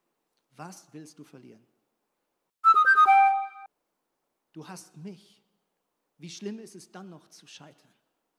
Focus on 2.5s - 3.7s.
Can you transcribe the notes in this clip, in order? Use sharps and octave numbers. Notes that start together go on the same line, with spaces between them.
E6
D#6
G6
D#6
G5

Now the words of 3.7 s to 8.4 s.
Du hast mich. Wie schlimm ist es dann noch zu scheitern?